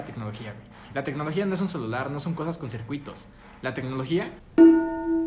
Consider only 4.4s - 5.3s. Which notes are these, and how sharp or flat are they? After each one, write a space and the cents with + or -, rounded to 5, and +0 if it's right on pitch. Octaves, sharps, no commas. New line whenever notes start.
E4 -10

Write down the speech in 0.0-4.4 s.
tecnología, güey. La tecnología no es un celular, no son cosas con circuitos. La tecnología